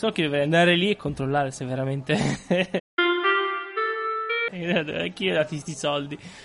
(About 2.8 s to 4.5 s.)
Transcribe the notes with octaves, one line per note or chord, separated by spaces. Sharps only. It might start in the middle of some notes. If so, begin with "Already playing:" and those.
F4
G4
A4
A#4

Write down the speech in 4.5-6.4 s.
chi ha dati questi soldi.